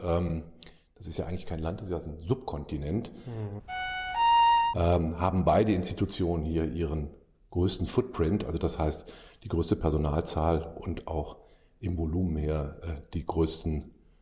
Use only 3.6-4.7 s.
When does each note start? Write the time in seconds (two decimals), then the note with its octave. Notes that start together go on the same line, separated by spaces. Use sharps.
3.70 F#5
4.16 A#5